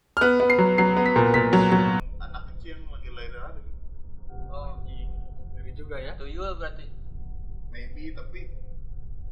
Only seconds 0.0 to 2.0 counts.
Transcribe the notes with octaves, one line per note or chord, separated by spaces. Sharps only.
F6
B3 F#6
B3
C7
F#3
F#3 C7
B3
B6
A#2
A#2 B6
F#3
F#3